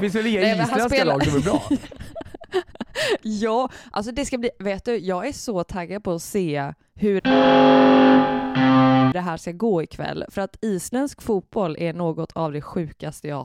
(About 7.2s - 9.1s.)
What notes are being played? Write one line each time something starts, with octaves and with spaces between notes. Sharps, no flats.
C4 G#4
C3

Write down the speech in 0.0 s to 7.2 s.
finns väl inga isländska spelar- lag som är bra? Ja, alltså det ska bli, vet du, jag är så taggad på att se hur